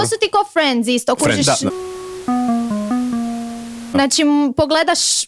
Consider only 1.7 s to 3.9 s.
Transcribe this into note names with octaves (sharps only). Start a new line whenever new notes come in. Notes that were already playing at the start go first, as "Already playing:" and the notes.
Already playing: F#4
B3
A#3
G#3
B3
A#3